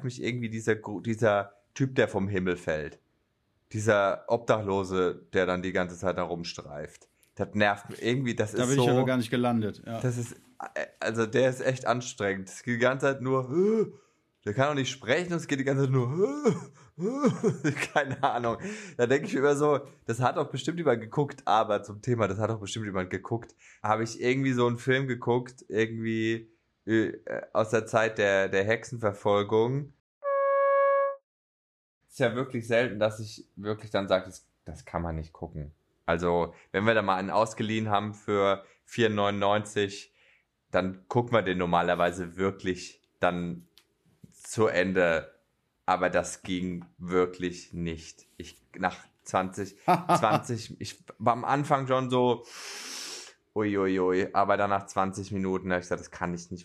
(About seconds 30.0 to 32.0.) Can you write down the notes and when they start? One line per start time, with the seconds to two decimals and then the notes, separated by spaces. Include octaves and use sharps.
30.25 C#5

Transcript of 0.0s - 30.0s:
mich irgendwie dieser, dieser Typ, der vom Himmel fällt. Dieser Obdachlose, der dann die ganze Zeit da rumstreift. Das nervt mich irgendwie, das Da ist bin so. ich aber gar nicht gelandet. Ja. Das ist, äh, also der ist echt anstrengend. Die ganze Zeit nur, der kann auch nicht sprechen, es geht die ganze Zeit nur, "Äh", äh", keine Ahnung. Da denke ich immer so, das hat doch bestimmt jemand geguckt, aber zum Thema, das hat doch bestimmt jemand geguckt. Habe ich irgendwie so einen Film geguckt, irgendwie äh, aus der Zeit der, der Hexenverfolgung.